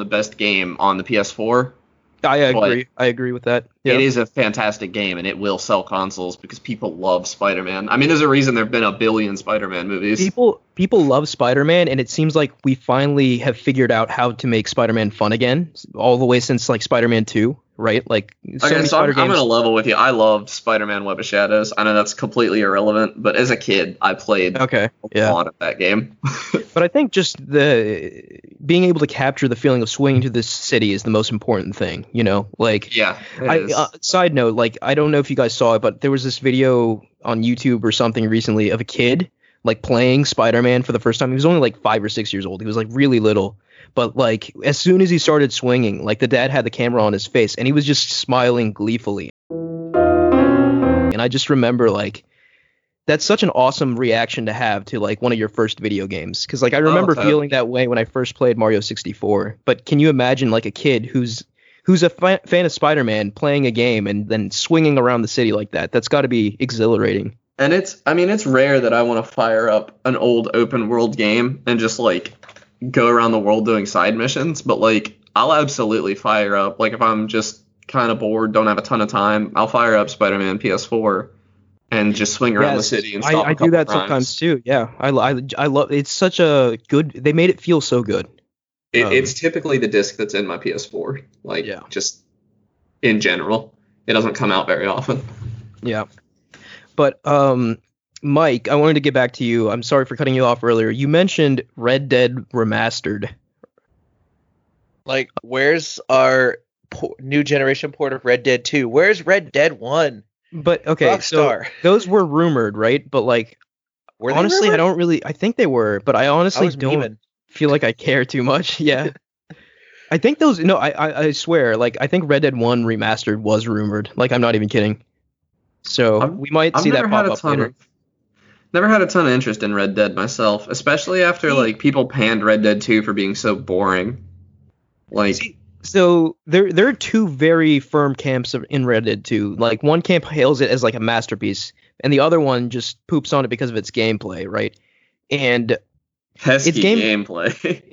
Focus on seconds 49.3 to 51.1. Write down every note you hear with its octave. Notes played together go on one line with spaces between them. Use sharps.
E3
E2 D#4 F4
C4
B2 C#4
E2 C4